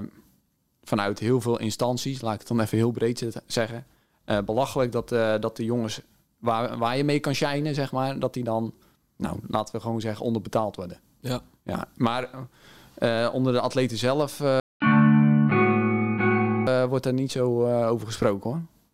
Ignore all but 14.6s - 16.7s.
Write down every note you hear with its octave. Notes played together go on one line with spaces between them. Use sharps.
D3 A3 D4
A2 G#3 B3 F#4
A2 G#3 B3 F#4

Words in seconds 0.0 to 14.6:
vanuit heel veel instanties, laat ik het dan even heel breed zeggen, eh, belachelijk dat, eh, dat de jongens waar, waar je mee kan shinen, zeg maar, dat die dan, nou, laten we gewoon zeggen, onderbetaald worden. Ja. Ja, maar onder de atleten zelf